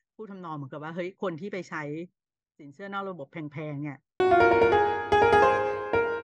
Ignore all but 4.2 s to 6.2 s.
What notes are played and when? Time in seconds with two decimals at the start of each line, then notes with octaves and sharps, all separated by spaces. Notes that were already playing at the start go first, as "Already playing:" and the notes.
Already playing: F#4
4.31 F4
4.40 A#4
4.51 A#4
4.62 A#4
4.72 G#4
5.12 G#4
5.22 A#4
5.33 G#4
5.42 C5
5.93 A#4